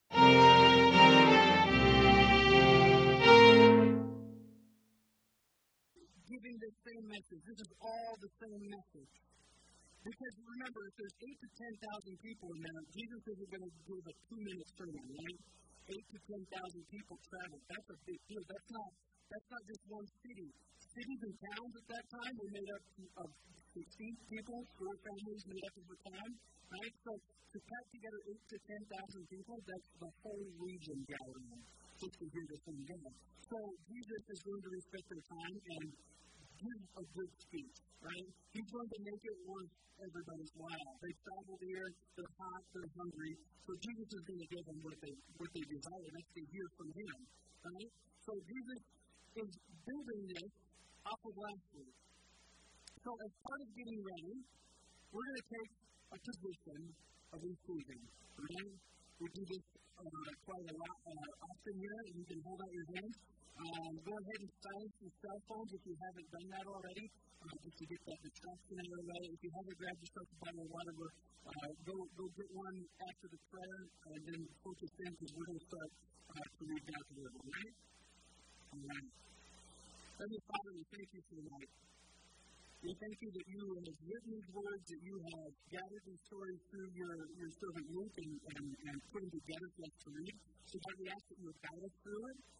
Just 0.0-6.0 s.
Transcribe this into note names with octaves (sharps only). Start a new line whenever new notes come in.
F2 C3 G3 C4 A#4
F2 D#3 G3 C4 A#4
A4
C2 A#2 A3 C4 G4
D2 C3 F3
A2 A3 C4 A#4